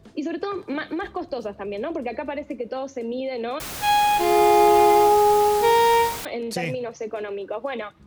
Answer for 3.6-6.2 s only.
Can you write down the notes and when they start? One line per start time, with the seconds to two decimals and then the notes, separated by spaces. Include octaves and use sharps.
3.83 G#5
4.20 F4 G#4
5.63 A#4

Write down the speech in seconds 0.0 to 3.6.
Y sobre todo más, costosas también, ¿no? Porque acá parece que todo se mide, ¿no?